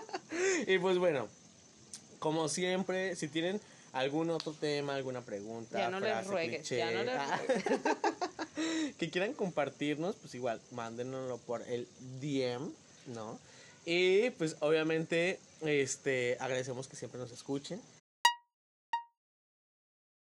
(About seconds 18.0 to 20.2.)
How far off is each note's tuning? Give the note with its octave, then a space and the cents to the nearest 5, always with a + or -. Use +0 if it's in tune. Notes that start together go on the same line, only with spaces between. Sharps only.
A#5 +40
A#5 +10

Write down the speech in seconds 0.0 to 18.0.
y pues bueno, como siempre, si tienen algún otro tema, alguna pregunta, Ya no les ruegues, cliché, ya no les ah, que quieran compartirnos, pues igual, mándenoslo por el DM, ¿no? Y pues obviamente, este, agradecemos que siempre nos escuchen.